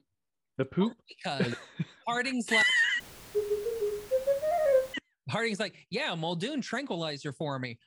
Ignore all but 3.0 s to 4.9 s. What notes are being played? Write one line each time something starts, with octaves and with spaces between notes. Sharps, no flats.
G#4
G#4
A#4
G#4
C5
C#5
D#5
F5
D#5
C#5
C5